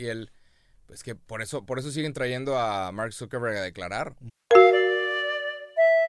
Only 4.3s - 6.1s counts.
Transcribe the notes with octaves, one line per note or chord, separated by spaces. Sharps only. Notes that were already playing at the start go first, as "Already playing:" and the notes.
F#4 A#4 F5
D5
E5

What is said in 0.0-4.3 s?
Y él, pues que por eso, por eso siguen trayendo a Mark Zuckerberg a declarar.